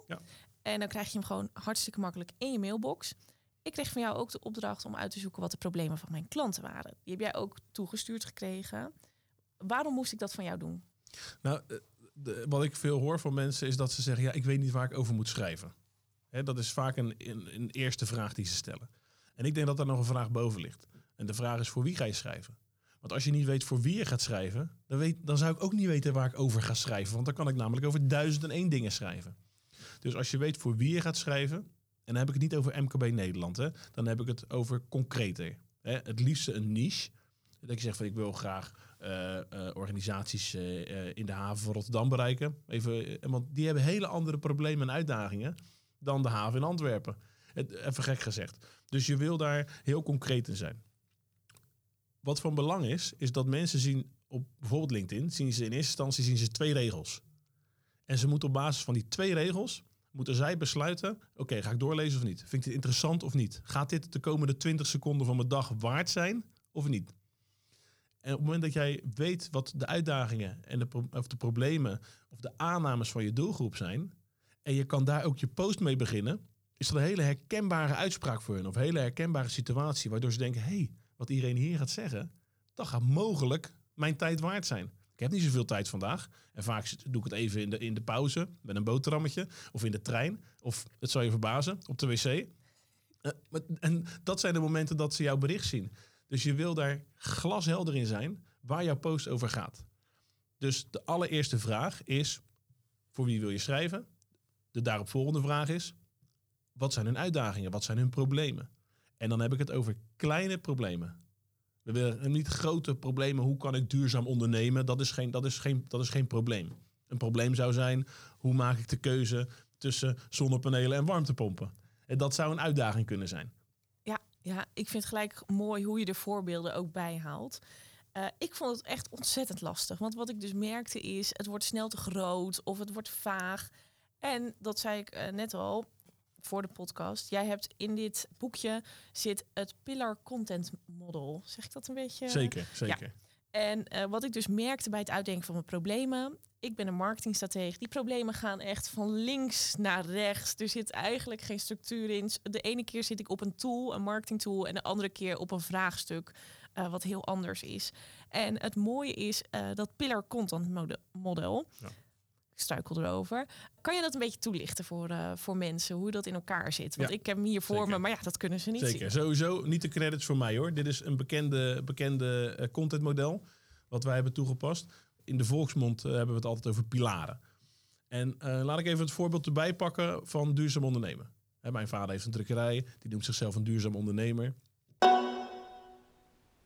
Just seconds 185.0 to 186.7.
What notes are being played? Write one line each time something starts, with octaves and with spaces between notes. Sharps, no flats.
B3 F#4